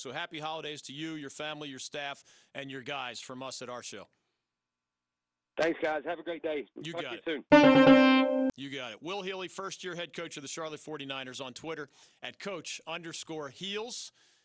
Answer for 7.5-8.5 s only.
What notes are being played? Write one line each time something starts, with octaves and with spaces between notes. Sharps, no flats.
D4
C4
C4
C4